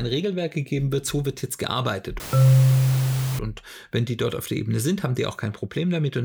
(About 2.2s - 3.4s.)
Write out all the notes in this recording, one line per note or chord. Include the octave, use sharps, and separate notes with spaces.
C3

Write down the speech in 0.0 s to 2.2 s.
Regelwerk gegeben wird, so wird jetzt gearbeitet.